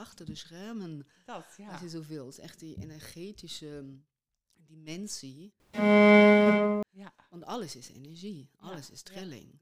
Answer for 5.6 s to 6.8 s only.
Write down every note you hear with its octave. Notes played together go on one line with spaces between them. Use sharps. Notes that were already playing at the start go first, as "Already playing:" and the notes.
G#3